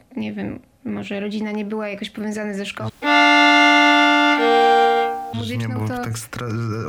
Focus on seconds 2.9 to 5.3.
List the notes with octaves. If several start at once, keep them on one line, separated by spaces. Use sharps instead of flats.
D4 F5
A#3 G5